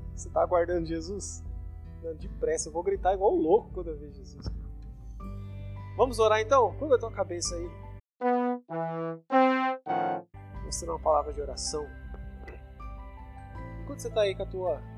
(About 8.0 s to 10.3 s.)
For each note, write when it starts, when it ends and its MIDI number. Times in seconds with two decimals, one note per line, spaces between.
8.22 8.53 59
8.70 9.12 52
9.31 9.71 60
9.87 10.16 45
9.87 10.16 51
9.87 10.16 53
9.87 10.16 61
9.87 10.16 78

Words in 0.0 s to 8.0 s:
Você está aguardando Jesus? Não, depressa, eu vou gritar igual um louco quando eu ver Jesus. Vamos orar então? Curva a tua cabeça aí,